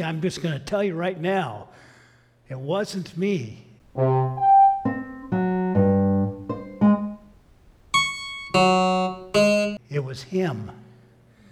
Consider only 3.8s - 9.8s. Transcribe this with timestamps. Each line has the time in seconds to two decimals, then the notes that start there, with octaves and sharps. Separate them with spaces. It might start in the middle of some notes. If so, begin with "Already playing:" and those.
3.97 C3
4.38 G5
4.85 C4
5.32 F#3
5.75 G2
6.49 C5
6.81 G#3
7.94 C#6
8.54 F#3
9.35 G#3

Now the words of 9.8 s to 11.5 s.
It was Him.